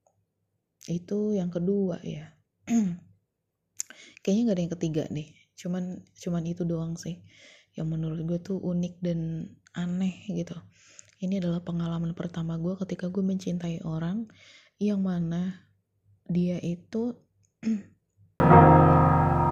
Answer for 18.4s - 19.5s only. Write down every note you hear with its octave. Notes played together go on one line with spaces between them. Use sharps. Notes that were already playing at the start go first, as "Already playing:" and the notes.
Already playing: F1 F2 D#3 A#3
F1 F2 D#3 A#3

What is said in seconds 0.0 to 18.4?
itu yang kedua ya. Kayaknya nggak ada yang ketiga nih cuman cuman itu doang sih yang menurut gue tuh unik dan aneh gitu ini adalah pengalaman pertama gue ketika gue mencintai orang yang mana dia itu